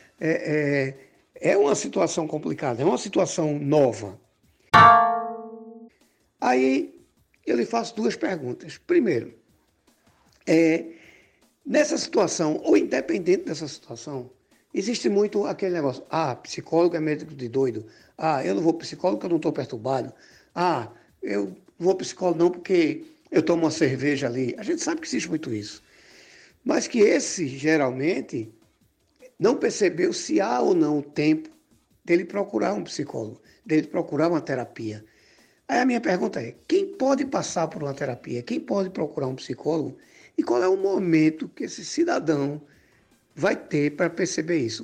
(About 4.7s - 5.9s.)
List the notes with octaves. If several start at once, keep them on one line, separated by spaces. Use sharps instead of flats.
A3 A#3